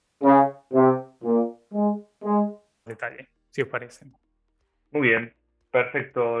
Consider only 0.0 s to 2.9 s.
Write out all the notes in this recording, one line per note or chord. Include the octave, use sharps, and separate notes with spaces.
C#3
C3
A#2
G#3
G#3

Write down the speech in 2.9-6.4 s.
detalle, si os parece. Muy bien, perfecto